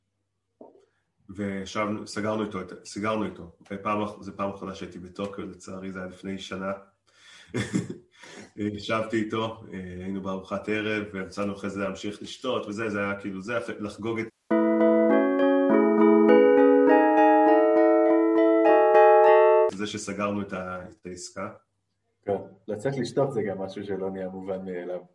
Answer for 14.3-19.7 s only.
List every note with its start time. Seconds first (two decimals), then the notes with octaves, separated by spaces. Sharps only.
14.51 A3 E4 B4 E5
14.80 A3 E4 B4 E5
15.10 C#4 F#4 C#5
15.39 C#4 F#4 C#5
15.69 A3 E4 G#4
15.98 A3 E4 G#4
16.28 C#4 G#4 B4
16.57 C#4 G#4 B4
16.87 D#4 A4 D#5 G#5
17.17 D#4 A4 D#5 G#5
17.46 E4 A4 D#5 F#5
17.76 E4 A4 D#5 F#5
18.06 E4 A4 E5
18.36 E4 A4 E5
18.65 F#4 A4 D#5 G#5
18.94 F#4 A4 D#5 G#5
19.24 F#4 A4 D#5 A5